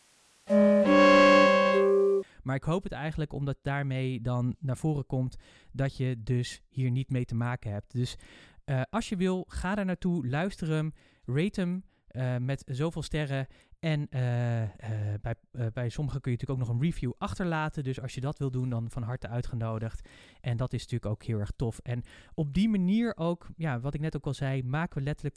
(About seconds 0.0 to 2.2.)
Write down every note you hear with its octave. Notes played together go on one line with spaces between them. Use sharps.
G#3 D5
G3 D4 C5 C#5
G4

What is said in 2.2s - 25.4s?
Maar ik hoop het eigenlijk omdat daarmee dan naar voren komt dat je dus hier niet mee te maken hebt. Dus uh, als je wil, ga daar naartoe, luister hem, rate hem. Uh, met zoveel sterren. En uh, bij, bij sommigen kun je natuurlijk ook nog een review achterlaten. Dus als je dat wil doen, dan van harte uitgenodigd. En dat is natuurlijk ook heel erg tof. En op die manier ook, ja, wat ik net ook al zei, maken we letterlijk